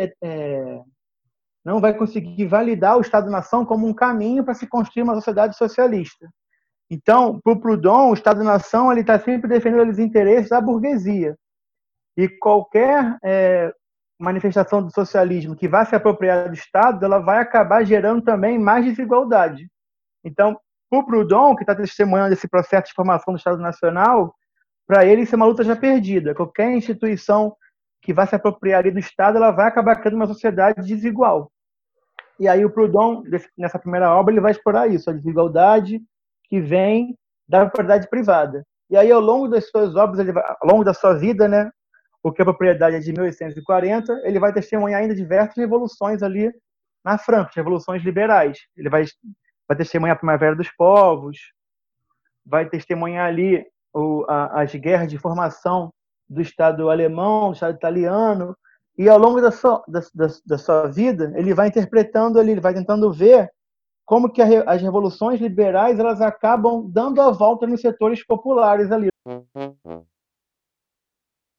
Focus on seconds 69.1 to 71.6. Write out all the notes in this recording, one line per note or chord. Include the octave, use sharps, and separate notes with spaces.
B2
C#3
E2